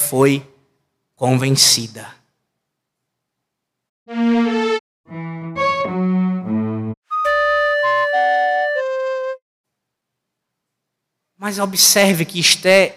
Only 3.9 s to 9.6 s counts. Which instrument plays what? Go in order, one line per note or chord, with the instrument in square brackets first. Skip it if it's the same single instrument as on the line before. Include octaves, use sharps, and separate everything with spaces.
[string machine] A#3
A4
[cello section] E3
C#5
F#3
A2
[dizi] D#6
[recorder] D5
[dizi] C6
F#5
C5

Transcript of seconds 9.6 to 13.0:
Mas observe que Esther,